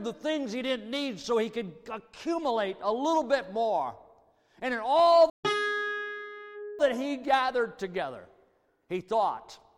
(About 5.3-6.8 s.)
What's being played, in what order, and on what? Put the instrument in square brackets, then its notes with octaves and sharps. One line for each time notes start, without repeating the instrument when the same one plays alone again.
[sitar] G#4